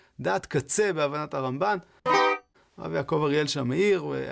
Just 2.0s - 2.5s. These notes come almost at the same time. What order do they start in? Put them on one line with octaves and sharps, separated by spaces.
B3 D#4 G4